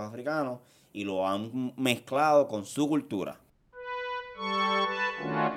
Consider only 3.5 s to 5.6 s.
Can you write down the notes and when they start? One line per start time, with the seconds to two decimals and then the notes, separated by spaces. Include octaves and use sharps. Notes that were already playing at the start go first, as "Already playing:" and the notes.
3.75 B4
4.37 G3 A4 C#6
4.84 B4 A5
5.19 D#3 A3 C#4 D4 F4 F#4